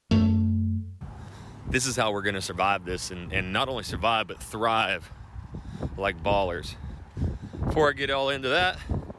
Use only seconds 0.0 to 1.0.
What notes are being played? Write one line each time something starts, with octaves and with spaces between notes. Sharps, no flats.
F#2 A3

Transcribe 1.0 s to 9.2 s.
This is how we're going to survive this and, and not only survive, but thrive like ballers. Before I get all into that,